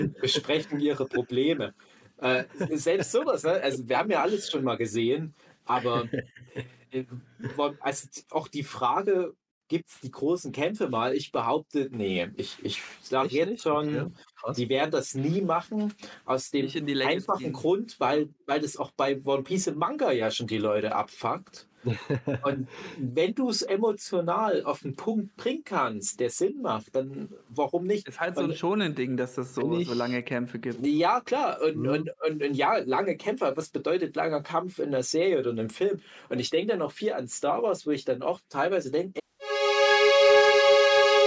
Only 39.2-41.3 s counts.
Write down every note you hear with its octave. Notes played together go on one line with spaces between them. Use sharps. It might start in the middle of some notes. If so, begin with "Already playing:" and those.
G#4 C#5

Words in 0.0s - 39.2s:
und besprechen ihre Probleme. Äh, selbst sowas, ne? also wir haben ja alles schon mal gesehen, aber äh, also auch die Frage, gibt es die großen Kämpfe mal? Ich behaupte, nee, ich, ich sage jetzt nicht? schon, Ja, die werden das nie machen, aus dem einfachen ziehen. Grund, weil, weil das auch bei One Piece im Manga ja schon die Leute abfuckt. Und wenn du es emotional auf den Punkt bringen kannst, der Sinn macht, dann warum nicht? Ist halt so ein Und- schonen Ding, dass es so, ich- so lange Kämpfe gibt. ja, klar. Und, Mhm. und, und, und ja, lange Kämpfe. Was bedeutet langer Kampf in einer Serie oder in einem Film? Und ich denke dann noch viel an Star Wars, wo ich dann auch teilweise denke,